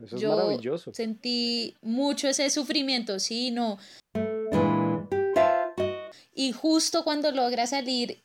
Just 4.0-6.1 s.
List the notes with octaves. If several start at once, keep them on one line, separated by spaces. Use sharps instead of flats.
A3
A#2 E3 G#3 D4
G4
F4 C5 E5 F5 A5
F#4 D#5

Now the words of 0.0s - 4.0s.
eso es maravilloso. Sentí mucho ese sufrimiento, sí, no.